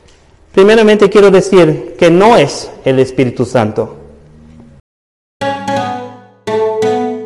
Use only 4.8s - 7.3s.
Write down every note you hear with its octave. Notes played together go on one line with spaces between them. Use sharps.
C#4
C#4
B3
A3
B3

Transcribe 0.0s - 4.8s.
Primeramente quiero decir que no es el Espíritu Santo.